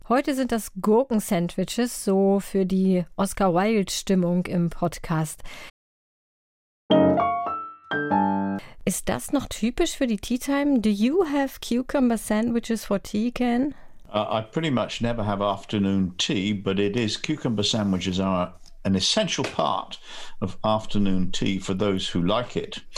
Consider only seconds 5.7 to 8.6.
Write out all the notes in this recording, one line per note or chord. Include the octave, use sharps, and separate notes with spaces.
F1 F#2 C#3 D#4 D#5 G7
F5 C#6
E6
D3 G6
G2 G#5 A5